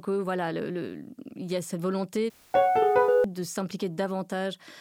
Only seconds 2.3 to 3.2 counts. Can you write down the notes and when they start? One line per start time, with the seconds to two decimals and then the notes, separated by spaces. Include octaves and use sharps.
2.54 C#5 F#5
2.75 A4
2.82 G#4
2.96 B4
3.08 B4